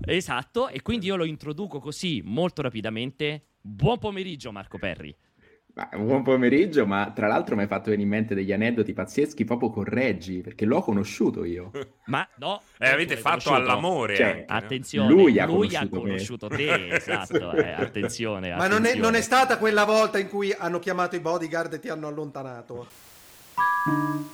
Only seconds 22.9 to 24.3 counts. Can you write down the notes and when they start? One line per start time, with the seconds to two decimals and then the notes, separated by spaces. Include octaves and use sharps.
23.58 B5 D6 G#6
23.86 D3 D#4